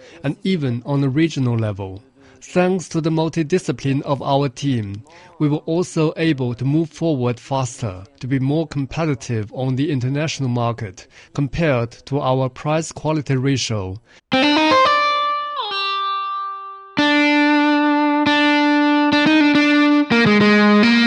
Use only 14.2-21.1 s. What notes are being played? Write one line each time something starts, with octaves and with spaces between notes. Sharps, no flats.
C4
D4
D#4
C5
D5
G#4
G4
D4
D4
D4
D#4
D4
D4
A#3
G#3
G#3
A#3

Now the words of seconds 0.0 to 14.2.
and even on a regional level. Thanks to the multidiscipline of our team, we were also able to move forward faster to be more competitive on the international market compared to our price quality ratio,